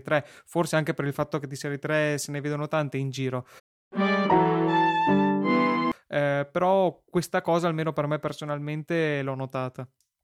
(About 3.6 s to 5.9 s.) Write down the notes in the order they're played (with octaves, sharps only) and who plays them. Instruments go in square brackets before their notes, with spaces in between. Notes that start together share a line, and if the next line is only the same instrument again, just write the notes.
[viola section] G3 G#3 D5
[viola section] E3 F#3 A4 [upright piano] E4 F#4 A#5
[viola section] A5
[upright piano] D3 G3
[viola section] E3 B3 C6